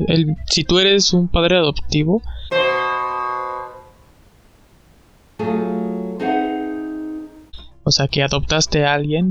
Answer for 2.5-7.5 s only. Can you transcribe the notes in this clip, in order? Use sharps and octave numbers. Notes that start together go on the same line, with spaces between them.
B2 C5
F#3 A3 F4 G#4
C4 D#4 G#4 B4 E5 F#5